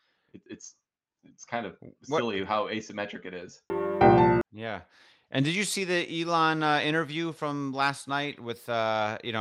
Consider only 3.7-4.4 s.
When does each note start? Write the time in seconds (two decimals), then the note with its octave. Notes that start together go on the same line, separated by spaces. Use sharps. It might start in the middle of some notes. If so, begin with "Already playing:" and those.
Already playing: G2 F3
4.01 C2 A#2 F3 G5
4.18 A5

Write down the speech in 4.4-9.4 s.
Yeah. And did you see the Elon uh, interview from last night with uh, you know